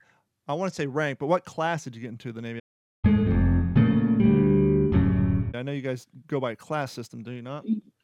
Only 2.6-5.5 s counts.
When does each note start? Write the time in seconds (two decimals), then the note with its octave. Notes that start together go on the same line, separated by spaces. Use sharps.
3.04 G#2 G#3 A3
3.26 F1 F2
3.76 A#2 C#3 A3 A#3
4.20 D2 G3
4.92 D1 F#2 C#3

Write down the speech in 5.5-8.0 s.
I know you guys go by class system, do you not?